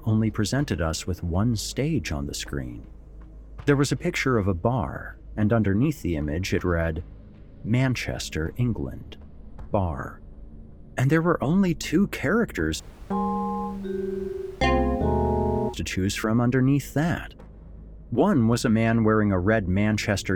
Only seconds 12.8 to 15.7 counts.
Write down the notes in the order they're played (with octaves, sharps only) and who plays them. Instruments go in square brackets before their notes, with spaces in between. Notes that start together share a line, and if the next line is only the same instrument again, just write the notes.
[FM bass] G3 [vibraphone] A#4 G#5 C6
[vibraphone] F#4 G4
[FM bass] C2 [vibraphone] G#3 B3 G#4 [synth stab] C4 F4
[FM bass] D#2 [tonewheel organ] B2 G#3 A3 [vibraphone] F#4 G#5 A#5